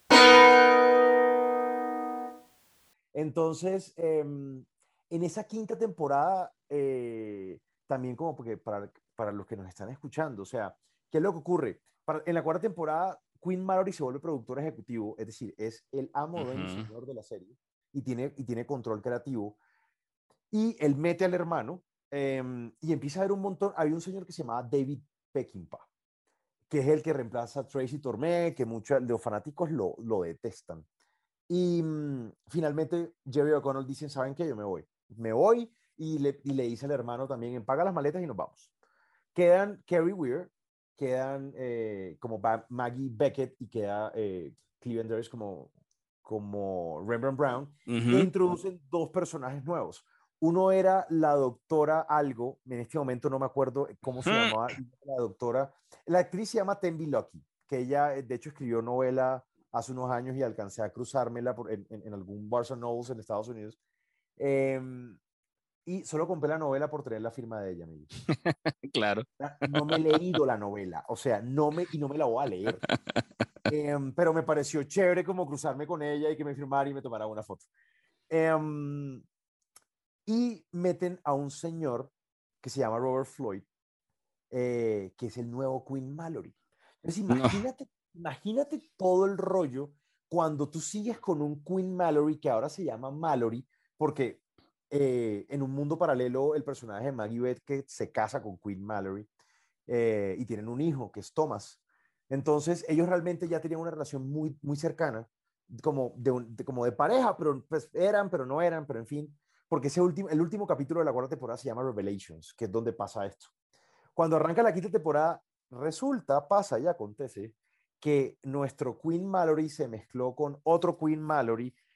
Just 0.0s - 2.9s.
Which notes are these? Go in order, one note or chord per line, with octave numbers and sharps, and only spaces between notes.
B3 D#4 A#4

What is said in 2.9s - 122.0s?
Entonces, em, en esa quinta temporada, eh, también como porque para, para los que nos están escuchando, o sea, ¿qué es lo que ocurre? Para- en la cuarta temporada, Quinn Mallory se vuelve productor ejecutivo, es decir, es el amo, dueño y Ujú. señor de la serie y tiene, y tiene control creativo. Y él mete al hermano em, y empieza a ver un montón. Había un señor que se llamaba David Peckinpah, que es el que reemplaza a Tracy Tormé, que muchos de los fanáticos lo, lo detestan. Y mm, finalmente Jerry O'Connell dicen, ¿saben qué? Yo me voy. Me voy y le, y le dice al hermano también, paga las maletas y nos vamos. Quedan Kerry Weir, quedan eh, como Maggie Beckett y queda eh, Cleveland Darius como, como Rembrandt Brown. Ujú. E introducen dos personajes nuevos. Uno era la doctora algo, en este momento no me acuerdo cómo se llamaba, la doctora. La actriz se llama Tembi Lucky, que ella eh, de hecho escribió novela hace unos años y alcancé a cruzármela por- en, en- en algún Barnes Nobles en Estados Unidos. Em, y solo compré la novela por tener la firma de ella, amigo. Claro. No me he leído la novela, o sea, no me, y no me la voy a leer. Em, pero me pareció chévere como cruzarme con ella y que me firmara y me tomara una foto. Em, y meten a un señor que se llama Robert Floyd, eh, que es el nuevo Queen Mallory. Entonces, No. imagínate, imagínate todo el rollo cuando tú sigues con un Queen Mallory que ahora se llama Mallory, porque eh, en un mundo paralelo el personaje de Maggie Beckett se casa con Queen Mallory eh, y tienen un hijo que es Thomas. Entonces ellos realmente ya tenían una relación muy, muy cercana, como de, un- de- como de pareja, pero pues eran, pero no eran, pero en fin, porque ese último, el último capítulo de la cuarta temporada se llama Revelations, que es donde pasa esto. Cuando arranca la quinta temporada, resulta, pasa y acontece que nuestro Queen Mallory se mezcló con otro Queen Mallory